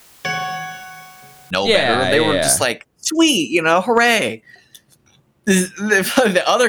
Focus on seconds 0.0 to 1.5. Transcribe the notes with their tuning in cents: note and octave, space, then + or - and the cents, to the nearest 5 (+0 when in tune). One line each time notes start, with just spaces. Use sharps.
C#5 +0 F#5 +10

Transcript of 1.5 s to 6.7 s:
know Yeah, better. They were just like, sweet, you know, hooray. The, the, the other